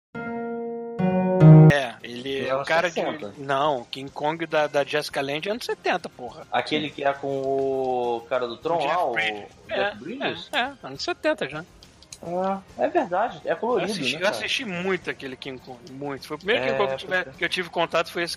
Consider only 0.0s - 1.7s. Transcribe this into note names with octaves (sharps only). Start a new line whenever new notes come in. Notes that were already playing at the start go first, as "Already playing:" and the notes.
A#3
F#3
D#3